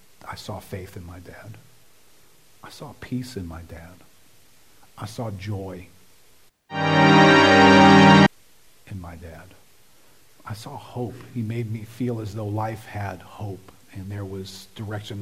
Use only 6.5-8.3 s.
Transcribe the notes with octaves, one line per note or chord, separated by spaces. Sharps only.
G2 D#3 G3 C#4 G5 A#5